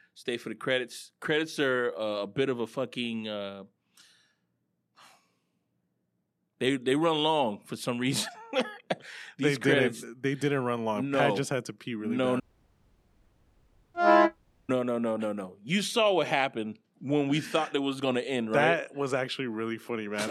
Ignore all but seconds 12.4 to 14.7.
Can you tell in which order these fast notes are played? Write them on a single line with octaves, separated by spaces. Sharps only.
F4 G#3 E4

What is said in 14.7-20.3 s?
no, no, no, no, no. You saw what happened when we thought it was going to end, right? That was actually really funny, man.